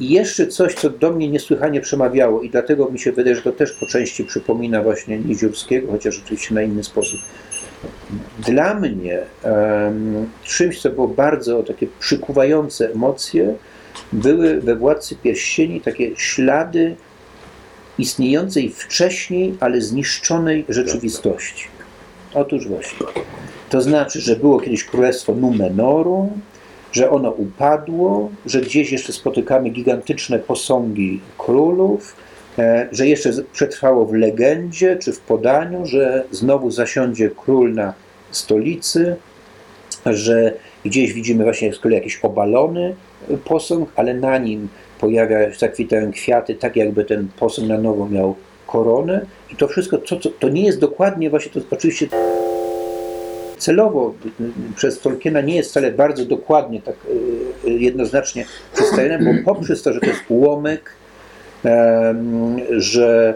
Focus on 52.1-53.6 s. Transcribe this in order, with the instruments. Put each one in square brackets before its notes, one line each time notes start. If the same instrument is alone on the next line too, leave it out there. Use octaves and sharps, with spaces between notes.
[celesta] F4 A4 C5 C#5 F5 G5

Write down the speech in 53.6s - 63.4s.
celowo przez Tolkiena nie jest wcale bardzo dokładnie, tak y, y, jednoznacznie przedstawione, bo poprzez to, że to jest ułomek, że